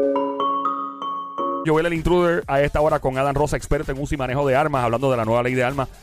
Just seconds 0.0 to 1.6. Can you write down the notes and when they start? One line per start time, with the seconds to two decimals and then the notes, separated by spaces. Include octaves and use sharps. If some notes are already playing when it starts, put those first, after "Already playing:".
Already playing: C#4 G#4 C#5
0.16 B5
0.40 C#6
0.65 D#6
1.02 C#6
1.38 C#4 F4 A#4 C#5 C#6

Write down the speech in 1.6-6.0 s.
Joel el Intruder a esta hora con Adam Rosa, experto en uso y manejo de armas, hablando de la nueva ley de armas,